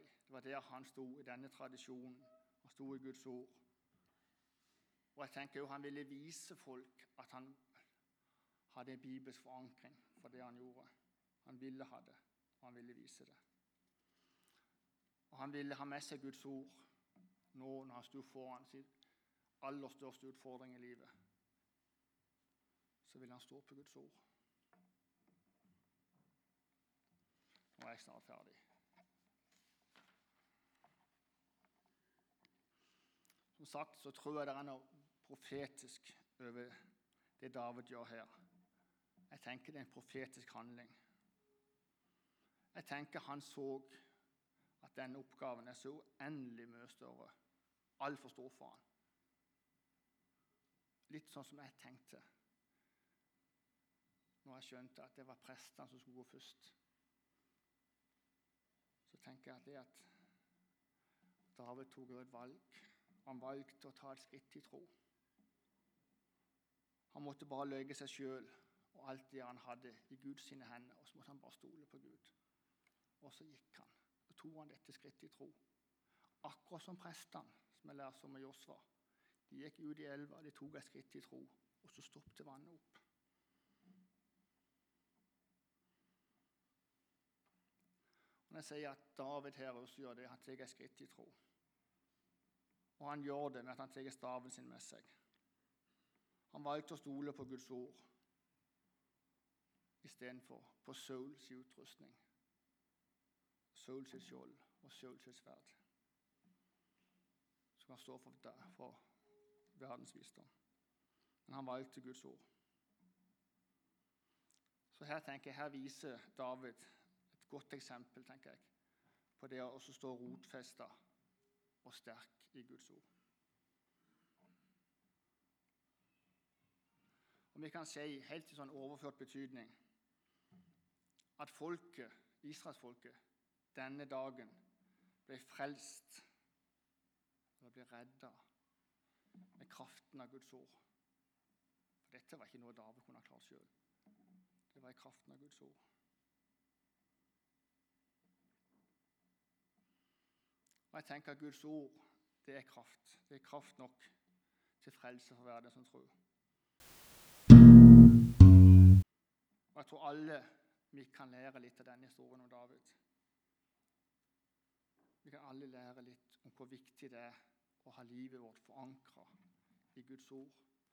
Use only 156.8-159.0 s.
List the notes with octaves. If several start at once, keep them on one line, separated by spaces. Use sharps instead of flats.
A1 B2 A#3
F#2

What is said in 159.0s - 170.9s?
Og jeg tror alle vi kan lære litt av denne historien om David. Vi kan alle lære litt om hvor viktig det er å ha livet vårt forankra i Guds ord